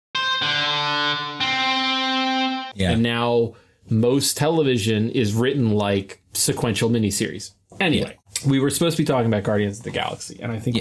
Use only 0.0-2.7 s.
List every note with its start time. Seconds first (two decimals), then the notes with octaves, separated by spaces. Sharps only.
0.15 C5
0.42 D3
1.41 C4